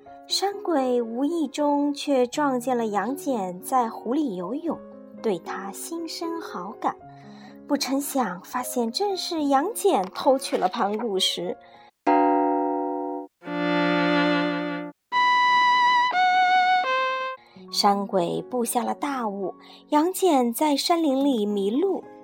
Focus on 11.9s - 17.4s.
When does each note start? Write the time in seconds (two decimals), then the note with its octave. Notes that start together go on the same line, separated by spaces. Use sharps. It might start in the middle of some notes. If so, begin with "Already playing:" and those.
12.07 D4 F#4 B4 F5 G5 A#5
13.47 F3 D4
15.13 B5
16.14 F#5
16.87 C5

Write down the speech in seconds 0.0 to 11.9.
山鬼无意中却撞见了杨戬在湖里游泳，对他心生好感。不成想，发现正是杨戬偷取了盘古石。